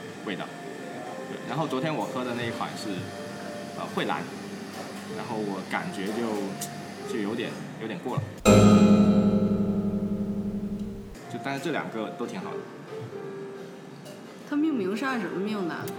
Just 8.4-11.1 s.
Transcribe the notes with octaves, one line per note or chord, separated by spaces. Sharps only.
C2 F2 G#2 C5 D#6